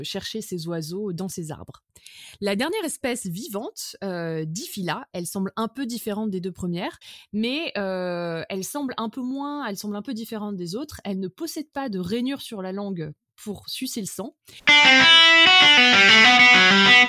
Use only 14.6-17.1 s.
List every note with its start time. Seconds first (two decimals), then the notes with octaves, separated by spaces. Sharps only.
14.69 D4
14.85 C4
15.00 E4
15.47 F#4
15.62 D4
15.77 B3
15.93 G3
16.08 A3
16.24 B3
16.39 B3
16.55 F#3
16.70 G3
16.86 B3